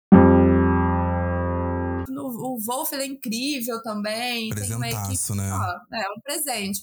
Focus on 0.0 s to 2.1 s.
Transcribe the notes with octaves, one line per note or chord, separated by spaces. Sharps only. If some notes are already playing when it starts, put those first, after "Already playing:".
F2 G3